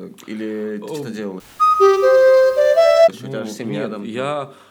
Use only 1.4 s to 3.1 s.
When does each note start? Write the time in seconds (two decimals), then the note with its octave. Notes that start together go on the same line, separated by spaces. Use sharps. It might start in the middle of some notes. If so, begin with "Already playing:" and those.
1.60 D#6
1.80 G4
2.02 C5
2.57 D5
2.76 E5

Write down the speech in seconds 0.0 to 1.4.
или что делал